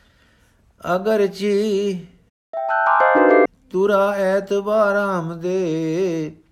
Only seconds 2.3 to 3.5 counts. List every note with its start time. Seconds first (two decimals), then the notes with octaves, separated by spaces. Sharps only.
2.53 E5 G5
2.69 A5 E6 F#6 G6
2.86 G#5 A#5 C6 D6 D#6 F6
3.00 C5 D#5 F5 G6 A6 C7
3.15 D4 D#4 F#4 A#4 B4
3.29 G4 A4 E5 F5 D6 C7